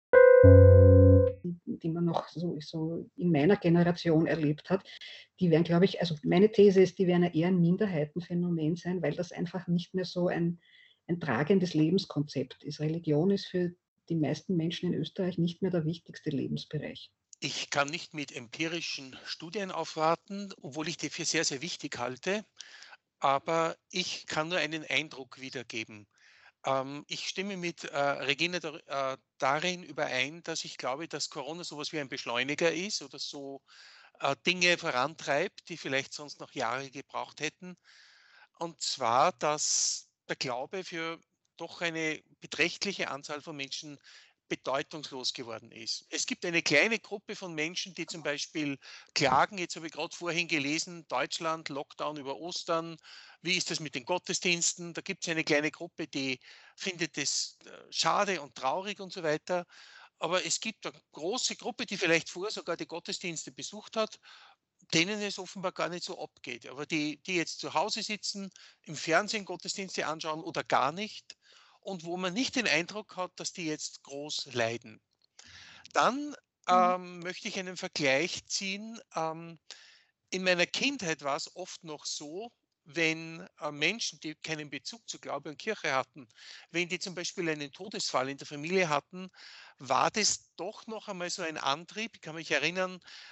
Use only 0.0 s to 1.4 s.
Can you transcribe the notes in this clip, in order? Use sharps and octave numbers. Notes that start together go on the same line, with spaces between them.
B4 C5
F#2